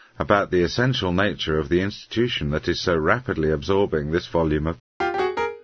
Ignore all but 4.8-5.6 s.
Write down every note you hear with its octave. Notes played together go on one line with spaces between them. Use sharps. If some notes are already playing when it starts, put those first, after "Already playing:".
F4 G4
G4
F#4 G#4
G#4 A#4